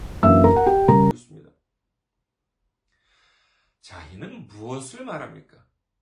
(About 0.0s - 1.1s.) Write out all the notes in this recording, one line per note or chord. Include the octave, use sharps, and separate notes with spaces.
F#2 E3 A#3 D4 E5 E6
A#4 A#5
F#5
G4 G5
C#3 G3 A#4 A#5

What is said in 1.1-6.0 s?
있습니다. 자, 이는 무엇을 말합니까?